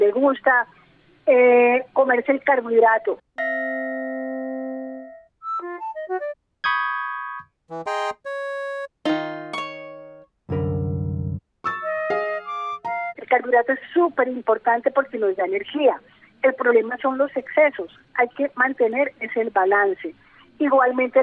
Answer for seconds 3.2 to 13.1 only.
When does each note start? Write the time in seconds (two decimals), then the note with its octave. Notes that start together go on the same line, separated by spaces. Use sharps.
3.38 C4 E5 F5 A#6
5.42 E6
5.61 F4
5.79 A5
5.95 D#5
6.08 F#4
6.20 D5
6.64 B5 C#6 D#6 G6 G#6
7.70 E3
7.87 G#4 D#5 G5 A#5 C6
8.25 C#5
9.05 D#3 D#4 F4
9.53 C#5 C#6
10.49 C2 F#2 D3 A#4 B5
11.64 C#6 E6 A6
11.83 D#5
12.10 G#4 F5
12.46 D6
12.85 F5 A#5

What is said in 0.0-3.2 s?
le gusta, eh, comerse el carbohidrato.